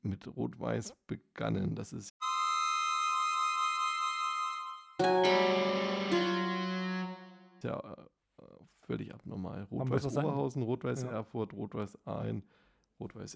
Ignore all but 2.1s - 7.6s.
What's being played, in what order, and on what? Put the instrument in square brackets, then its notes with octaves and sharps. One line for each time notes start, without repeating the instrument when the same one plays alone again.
[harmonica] C6 D#6 E6
[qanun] F#3 G#5
[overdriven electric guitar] G3 A3 [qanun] B5
[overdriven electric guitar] F#3 [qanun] F4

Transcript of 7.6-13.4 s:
ja äh, völlig abnormal. Rot-Weiß Oberhausen, Rot-Weiß ja. Erfurt, Rot-Weiß Aalen, Rot-Weiß